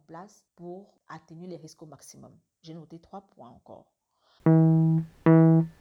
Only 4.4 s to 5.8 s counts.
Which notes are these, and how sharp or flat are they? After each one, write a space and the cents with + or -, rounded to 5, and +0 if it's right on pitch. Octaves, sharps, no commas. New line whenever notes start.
E3 -40
E3 -25